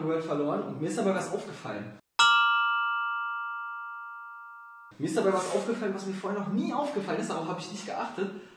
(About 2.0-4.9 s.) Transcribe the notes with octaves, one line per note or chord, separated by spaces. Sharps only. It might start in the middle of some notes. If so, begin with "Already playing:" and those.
A#5 D6 F6 E7 F#7